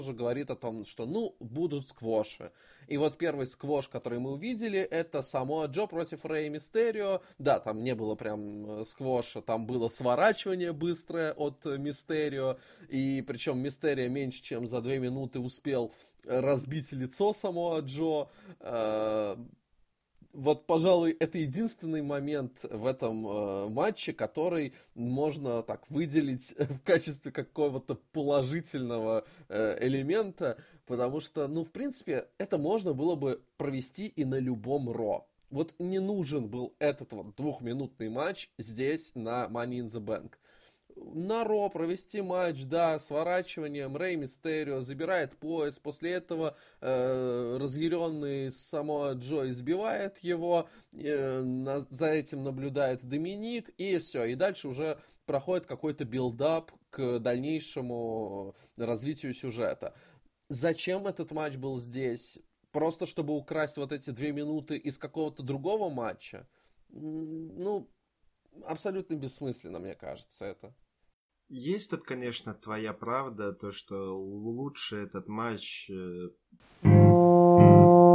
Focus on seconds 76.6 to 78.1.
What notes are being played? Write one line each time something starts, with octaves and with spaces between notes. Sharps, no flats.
G#2 D#3 F3 G3
G#2 D#3 G3